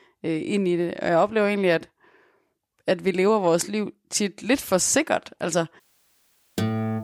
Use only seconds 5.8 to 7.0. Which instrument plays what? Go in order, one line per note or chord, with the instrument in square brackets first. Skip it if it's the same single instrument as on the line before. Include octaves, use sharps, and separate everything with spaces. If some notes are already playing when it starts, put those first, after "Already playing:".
[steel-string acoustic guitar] A2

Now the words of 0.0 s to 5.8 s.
øh, ind i det, og jeg oplever egentlig, at, at vi lever vores liv tit lidt for sikkert, altså